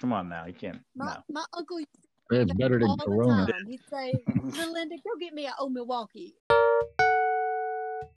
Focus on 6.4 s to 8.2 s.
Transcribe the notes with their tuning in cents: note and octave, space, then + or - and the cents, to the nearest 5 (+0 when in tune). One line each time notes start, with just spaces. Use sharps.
A#4 +0 D5 -30
A4 +0 F#5 +0